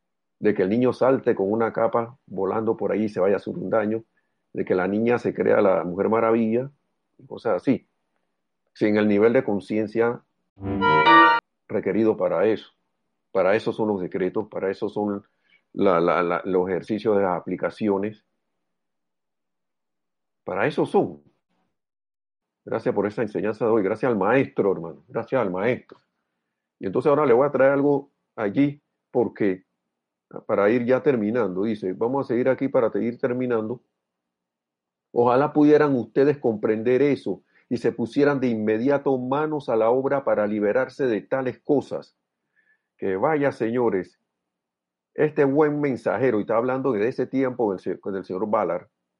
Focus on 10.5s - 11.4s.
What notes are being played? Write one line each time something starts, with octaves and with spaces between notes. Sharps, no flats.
D2 G2
D#2 A#4 B5
E4 B4 D5 A#5
F6